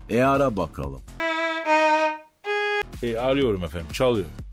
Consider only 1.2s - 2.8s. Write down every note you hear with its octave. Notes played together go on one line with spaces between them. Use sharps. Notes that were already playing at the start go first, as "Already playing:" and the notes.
Already playing: E4
D#4
G#4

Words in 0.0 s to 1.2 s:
E ara bakalım.